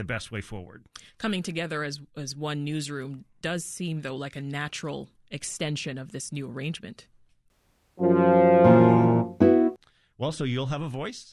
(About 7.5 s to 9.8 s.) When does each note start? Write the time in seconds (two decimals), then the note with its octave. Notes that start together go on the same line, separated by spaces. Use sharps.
8.00 F#2 F3
8.64 A#2 E3
9.40 B3 E4 F#4